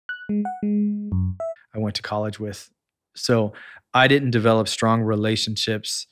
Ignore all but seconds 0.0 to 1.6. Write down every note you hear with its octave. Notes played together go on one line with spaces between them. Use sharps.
F#6
G#3
F#5
G#3
F#2
E5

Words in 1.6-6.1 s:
I went to college with. So, I didn't develop strong relationships